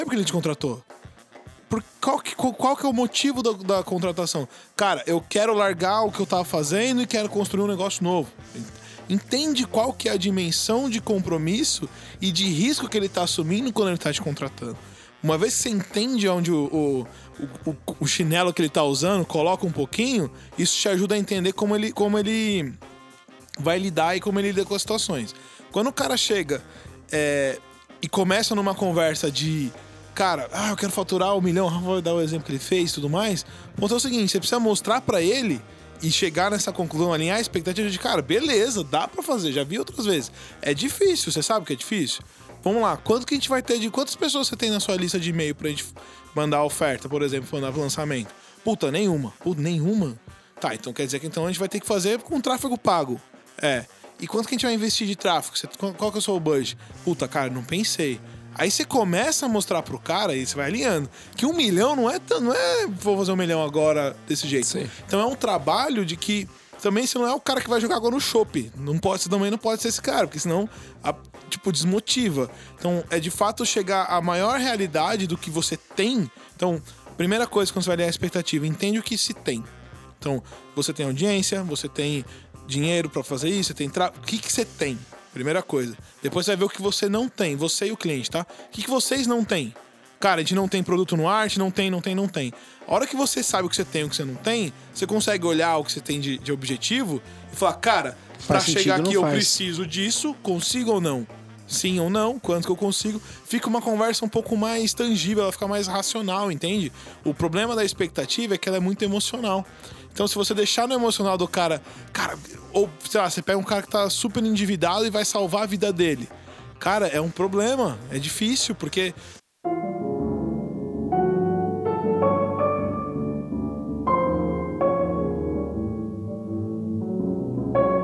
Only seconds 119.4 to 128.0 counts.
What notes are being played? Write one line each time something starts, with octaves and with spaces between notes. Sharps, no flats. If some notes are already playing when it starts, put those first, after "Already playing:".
E3 F4 F5
G3
C#3
D2
E3
G3
C#3
D2
F3 F#4 F#5
G2
D3
G2
F3 A4 A5
G2
D3 C#5 C#6
G2
G3 D5 D6
D2
D3
D2
G3
D2
D3
D2
F3 C5 C6
D#2
C#3
D#2
F3 C#5 C#6
D#2
C#3
D#2
G3
A2
E3
A2
G3
A2
E3
A2
F#3
C#2
B2
C#2
F#3 C#5 C#6